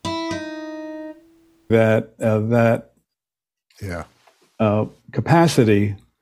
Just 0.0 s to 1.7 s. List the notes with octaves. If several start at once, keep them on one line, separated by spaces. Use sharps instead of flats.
E4
D#4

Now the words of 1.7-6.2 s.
that uh, that yeah uh, capacity